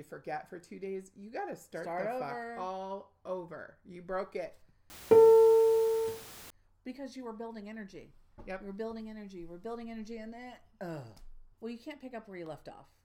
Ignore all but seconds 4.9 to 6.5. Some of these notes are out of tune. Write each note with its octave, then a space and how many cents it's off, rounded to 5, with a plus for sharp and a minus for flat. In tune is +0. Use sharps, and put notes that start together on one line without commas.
A4 +35